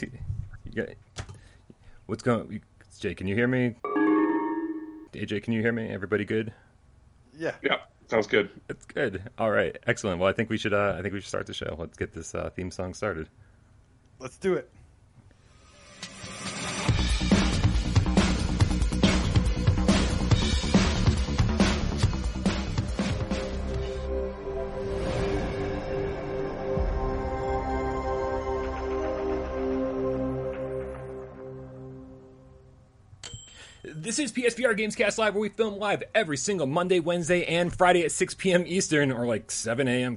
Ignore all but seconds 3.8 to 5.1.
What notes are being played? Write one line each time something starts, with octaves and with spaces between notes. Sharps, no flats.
G#4
D#4
G4
E4
E4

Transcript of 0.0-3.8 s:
You guys what's going? Jake, can you hear me?